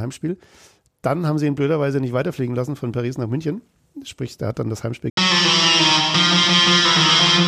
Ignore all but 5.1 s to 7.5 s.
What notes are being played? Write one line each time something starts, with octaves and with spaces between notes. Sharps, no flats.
F#3
F3
E3
D#3
F3
F3
F3
F3
E3
D#3
E3
F3